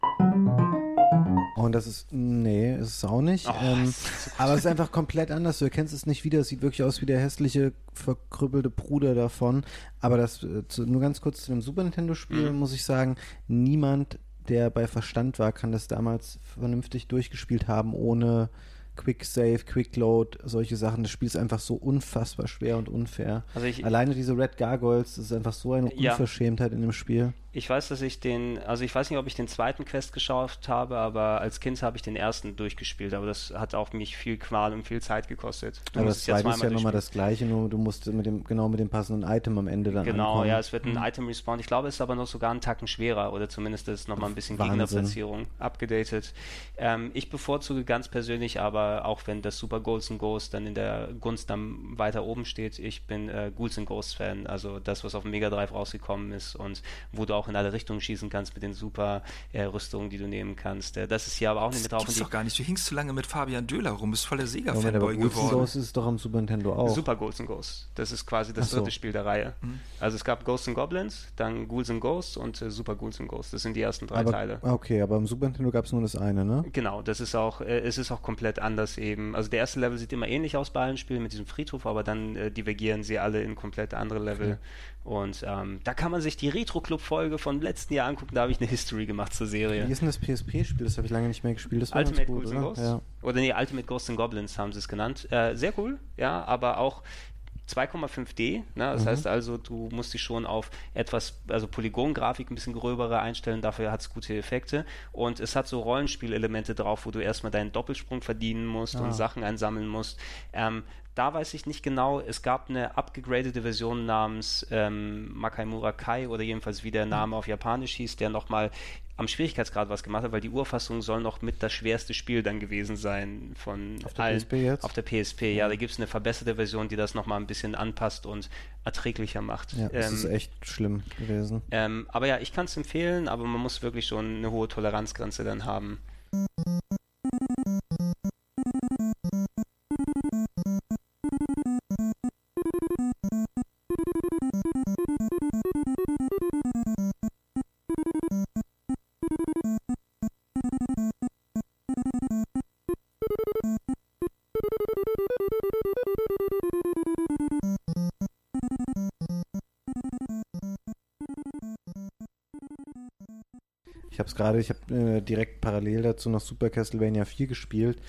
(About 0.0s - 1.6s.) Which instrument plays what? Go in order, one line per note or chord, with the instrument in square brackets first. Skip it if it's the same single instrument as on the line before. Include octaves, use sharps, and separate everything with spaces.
[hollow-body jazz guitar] B5
F#3
G3
B2
F3
D#4
F5
E3
F#2
A#5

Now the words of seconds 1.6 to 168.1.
Und das ist, nee, ist es auch nicht. Oh, ähm, so aber es ist einfach komplett anders. Du erkennst es nicht wieder. Es sieht wirklich aus wie der hässliche, verkrüppelte Bruder davon. Aber das, äh, zu, nur ganz kurz zu dem Super Nintendo-Spiel, mhm. muss ich sagen, niemand, der bei Verstand war, kann das damals vernünftig durchgespielt haben, ohne Quick Save, Quick Load, solche Sachen. Das Spiel ist einfach so unfassbar schwer und unfair. Also ich, Alleine diese Red Gargoyles, das ist einfach so eine Unverschämtheit ja. in dem Spiel. Ich weiß, dass ich den, also ich weiß nicht, ob ich den zweiten Quest geschafft habe, aber als Kind habe ich den ersten durchgespielt, aber das hat auch mich viel Qual und viel Zeit gekostet. Du aber das zweite ist ja nochmal das gleiche, nur du musst mit dem, genau mit dem passenden Item am Ende dann Genau, ankommen. ja, es wird ein mhm. Item respawn. Ich glaube, es ist aber noch sogar einen Tacken schwerer oder zumindest ist nochmal ein bisschen Wahnsinn. Gegnerplatzierung abgedatet. Ähm, ich bevorzuge ganz persönlich aber, auch wenn das Super Ghouls and Ghosts dann in der Gunst dann weiter oben steht, ich bin äh, Ghouls and Ghosts Fan, also das, was auf dem Mega Drive rausgekommen ist und wo du auch auch in alle Richtungen schießen kannst mit den super äh, Rüstungen, die du nehmen kannst. Äh, das ist hier aber auch nicht mit drauf. Das doch gar nicht. Du hingst zu lange mit Fabian Döhler rum, bist voller Sega-Fanboy geworden. Ghost ist doch am Super Nintendo auch. Super Ghosts and Ghosts. Das ist quasi das so. dritte Spiel der Reihe. Mhm. Also es gab Ghosts and Goblins, dann Ghouls and Ghosts und äh, Super Ghouls and Ghosts. Das sind die ersten drei aber, Teile. Okay, aber im Super Nintendo gab es nur das eine, ne? Genau, das ist auch, äh, es ist auch komplett anders eben. Also der erste Level sieht immer ähnlich aus bei allen Spielen mit diesem Friedhof, aber dann äh, divergieren sie alle in komplett andere Level. Okay. Und ähm, da kann man sich die Retro-Club-Folge von letzten Jahr angucken. Da habe ich eine History gemacht zur Serie. Wie ist denn das PSP-Spiel? Das habe ich lange nicht mehr gespielt. Das war Ultimate gut, Ghosts oder? Ghosts? Ja. Oder nee, Ultimate Ghosts and Goblins haben sie es genannt. Äh, sehr cool, ja, aber auch 2,5D, ne? das mhm. heißt also, du musst dich schon auf etwas, also Polygongrafik ein bisschen gröbere einstellen, dafür hat es gute Effekte und es hat so Rollenspielelemente drauf, wo du erstmal deinen Doppelsprung verdienen musst ah. und Sachen einsammeln musst. Ähm, da weiß ich nicht genau, es gab eine abgegradete Version namens ähm, Makai Murakai oder jedenfalls wie der Name auf Japanisch hieß, der nochmal am Schwierigkeitsgrad was gemacht hat, weil die Urfassung soll noch mit das schwerste Spiel dann gewesen sein von auf der allen. PSP jetzt? Auf der PSP, ja. ja da gibt es eine verbesserte Version, die das nochmal ein bisschen anpasst und erträglicher macht. Ja, das ähm, ist echt schlimm gewesen. Ähm, aber ja, ich kann es empfehlen, aber man muss wirklich schon eine hohe Toleranzgrenze dann haben. Gerade, ich habe äh, direkt parallel dazu noch Super Castlevania 4 gespielt.